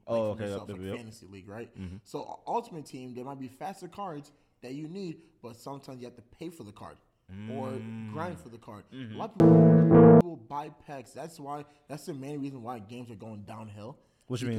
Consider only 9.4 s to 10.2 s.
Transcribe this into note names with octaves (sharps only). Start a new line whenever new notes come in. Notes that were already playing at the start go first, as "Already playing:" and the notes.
Already playing: A2 E3 A#3
A2 E3 A#3